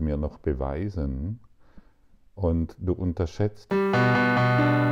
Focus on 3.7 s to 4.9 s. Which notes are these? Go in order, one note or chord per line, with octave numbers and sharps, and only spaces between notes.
G3
B2
B2
B2
D4